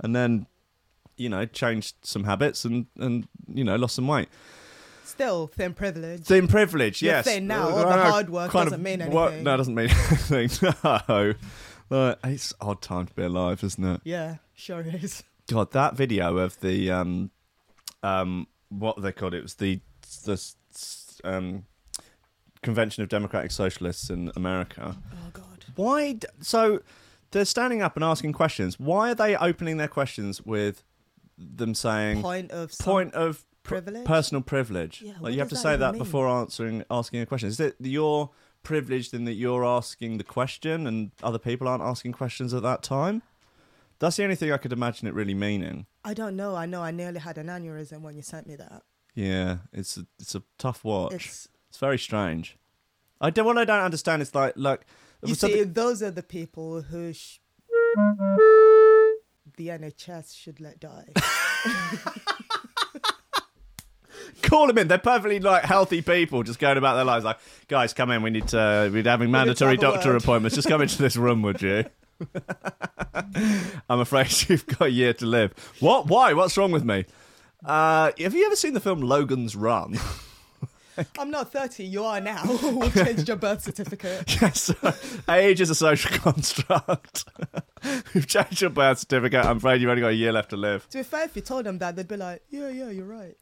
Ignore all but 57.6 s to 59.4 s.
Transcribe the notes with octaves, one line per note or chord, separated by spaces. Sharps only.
A#4
G#3
G3
A4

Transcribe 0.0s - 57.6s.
and then, you know, changed some habits and and you know lost some weight. Still thin privilege. Thin privilege, You're yes. thin now, all the Uh, hard work kind doesn't mean work- anything. no, it doesn't mean anything. No. Uh, it's an odd time to be alive, isn't it? yeah, sure is. God, that video of the um, um, what they called it was the the um, Convention of Democratic Socialists in America. Oh God. Why? d- So they're standing up and asking questions. Why are they opening their questions with them saying Point of some- point of privilege? personal privilege? Yeah, like you have to does say that that mean? before answering asking a question. Is it you're privileged in that you're asking the question and other people aren't asking questions at that time? That's the only thing I could imagine it really meaning. I don't know. I know. I nearly had an aneurysm when you sent me that. Yeah, it's a, it's a tough watch. It's, It's very strange. I don't. What I don't understand is like, look, you see, those are the people who sh-